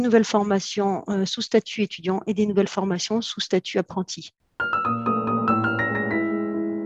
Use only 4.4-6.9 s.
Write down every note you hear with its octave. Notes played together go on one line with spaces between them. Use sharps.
F6
E6
A#2 D#6
A3 D#6
A#2 D#6
A2 E6
F6
A2
A#6
G#3
A#6
E4 B6
G#3
E4